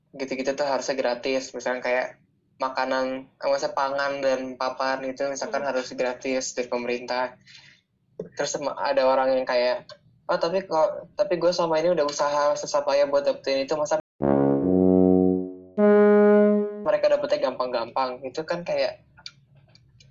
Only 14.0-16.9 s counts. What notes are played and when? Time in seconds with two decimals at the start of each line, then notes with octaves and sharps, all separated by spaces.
14.22 C#2
14.62 F#2
15.78 G#3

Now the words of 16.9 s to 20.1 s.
mereka dapetnya gampang-gampang itu kan kayak